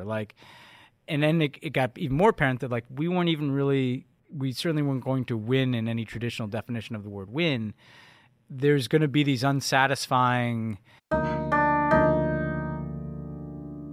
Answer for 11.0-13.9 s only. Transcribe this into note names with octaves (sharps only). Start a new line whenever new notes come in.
D2 C#3 F3 A#3 D#4
D4
D2 C#3 F3 A#3 D#4